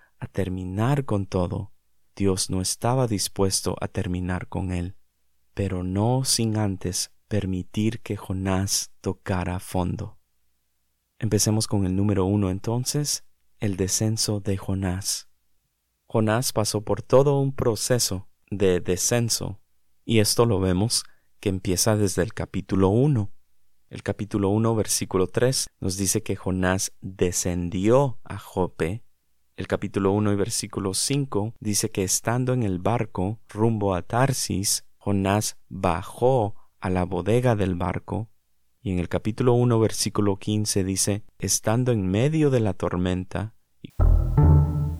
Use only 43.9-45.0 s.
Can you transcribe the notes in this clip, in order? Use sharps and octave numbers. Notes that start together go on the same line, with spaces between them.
E1
D3
E2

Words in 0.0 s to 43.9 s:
a terminar con todo, Dios no estaba dispuesto a terminar con él, pero no sin antes permitir que Jonás tocara fondo. Empecemos con el número uno entonces, el descenso de Jonás. Jonás pasó por todo un proceso de descenso, y esto lo vemos que empieza desde el capítulo 1. El capítulo 1, versículo 3 nos dice que Jonás descendió a Jope. El capítulo 1 y versículo 5 dice que estando en el barco rumbo a Tarsis, Jonás bajó a la bodega del barco. Y en el capítulo 1, versículo 15 dice, estando en medio de la tormenta, y